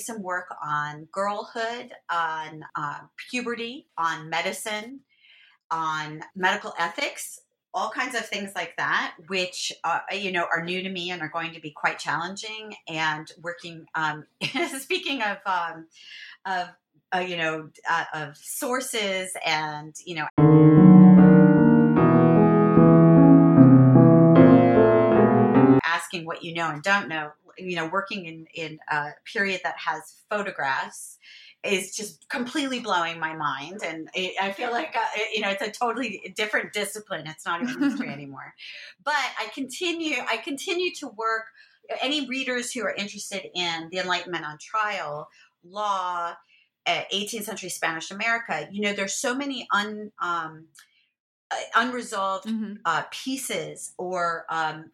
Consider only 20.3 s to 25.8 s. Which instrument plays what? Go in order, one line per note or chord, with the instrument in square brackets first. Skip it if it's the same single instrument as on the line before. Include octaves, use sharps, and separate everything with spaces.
[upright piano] D3 [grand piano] D#3
[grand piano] F#3
[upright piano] D#3 [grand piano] D4
[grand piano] A#3
[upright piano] B2 [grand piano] E3
[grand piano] G#3
E3
C#4
C3
E3
[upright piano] A#2 [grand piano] C4
[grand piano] A3
[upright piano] A#2
[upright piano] B2 [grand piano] G#3
[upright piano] C3 [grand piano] C#4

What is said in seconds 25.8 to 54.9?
asking what you know and don't know, you know, working in, in a period that has photographs is just completely blowing my mind. And it, I feel like, uh, you know, it's a totally different discipline. It's not even history anymore. But I continue, I continue to work. Any readers who are interested in the Enlightenment on trial, law, 18th uh, century Spanish America, you know, there's so many un, um, unresolved mm-hmm. uh, pieces or um,